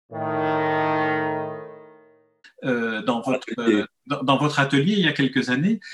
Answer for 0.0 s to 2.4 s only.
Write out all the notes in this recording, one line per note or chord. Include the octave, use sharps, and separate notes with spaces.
A2 D#3